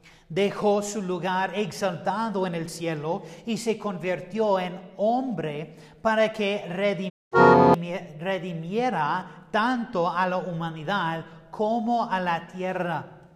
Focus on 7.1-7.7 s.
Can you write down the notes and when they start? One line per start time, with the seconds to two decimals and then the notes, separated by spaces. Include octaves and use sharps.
7.34 F#2 C#3 F3 B3 F#4 A#4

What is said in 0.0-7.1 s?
Dejó su lugar exaltado en el cielo y se convirtió en hombre para que